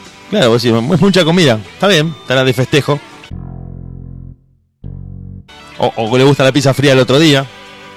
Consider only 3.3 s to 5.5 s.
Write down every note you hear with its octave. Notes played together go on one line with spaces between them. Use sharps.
F1
F#1